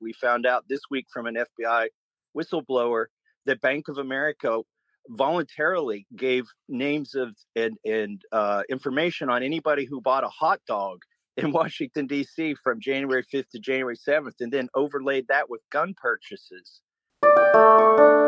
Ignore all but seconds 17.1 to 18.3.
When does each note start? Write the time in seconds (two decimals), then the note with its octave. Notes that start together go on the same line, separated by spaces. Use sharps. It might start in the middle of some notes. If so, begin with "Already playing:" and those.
17.23 D5
17.36 G5
17.54 A3
17.78 C#6
17.97 D4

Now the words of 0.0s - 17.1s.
We found out this week from an FBI whistleblower that Bank of America voluntarily gave names of and, and uh, information on anybody who bought a hot dog in Washington, D.C. from January 5th to January 7th, and then overlaid that with gun purchases